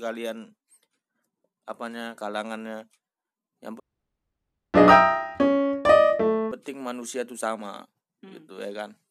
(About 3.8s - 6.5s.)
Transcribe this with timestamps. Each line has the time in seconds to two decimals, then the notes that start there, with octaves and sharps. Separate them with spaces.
4.74 B1 D4 G#4 D#5
4.88 E5 G5 A#5 D#6
5.40 C#4
5.85 D5 D#5
6.19 A3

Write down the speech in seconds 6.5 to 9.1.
penting manusia itu sama Hmm. gitu ya kan?